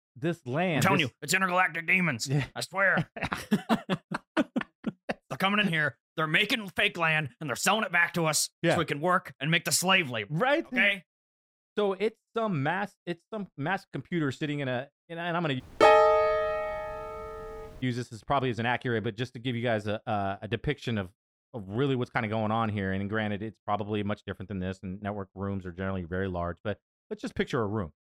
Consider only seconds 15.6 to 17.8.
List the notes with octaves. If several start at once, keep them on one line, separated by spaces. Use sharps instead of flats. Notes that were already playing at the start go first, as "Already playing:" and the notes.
A4 D#5 G#5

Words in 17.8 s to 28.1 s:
use this as probably as inaccurate, but just to give you guys a, a, a depiction of, of really what's kind of going on here. And granted, it's probably much different than this, and network rooms are generally very large. But let's just picture a room,